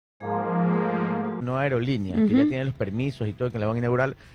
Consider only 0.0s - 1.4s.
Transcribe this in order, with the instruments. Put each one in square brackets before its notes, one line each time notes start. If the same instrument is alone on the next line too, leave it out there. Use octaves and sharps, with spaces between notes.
[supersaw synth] G#2 F3 A#3 [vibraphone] G#3 G#4
[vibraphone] A3 A4
F#3 F#4